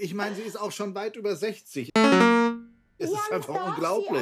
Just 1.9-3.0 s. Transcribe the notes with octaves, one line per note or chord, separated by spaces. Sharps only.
A3
C#4
F#3
A#3